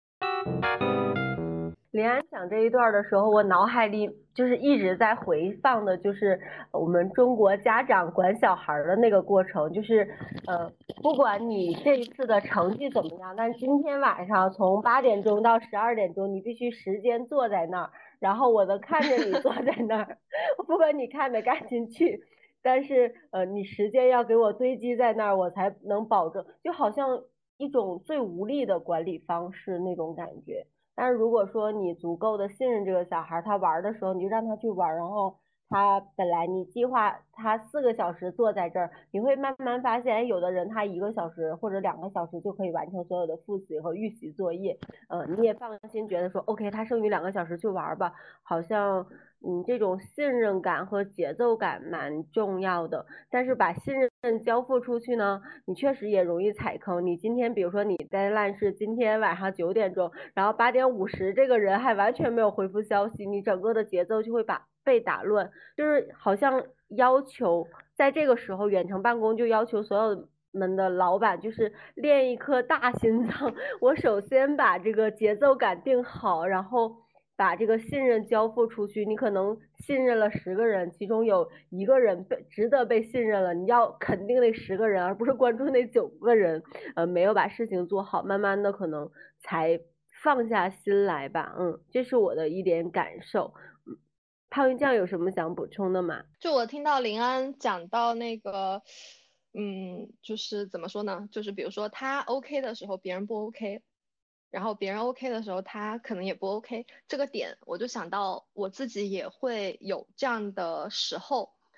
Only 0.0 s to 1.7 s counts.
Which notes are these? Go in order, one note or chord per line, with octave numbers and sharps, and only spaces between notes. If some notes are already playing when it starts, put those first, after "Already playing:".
F#4 G4 E6
C2 F2
F#4 A#4 D5 F5 G#5
G#2 C3 G3 B3 D#6
C2 F5
E2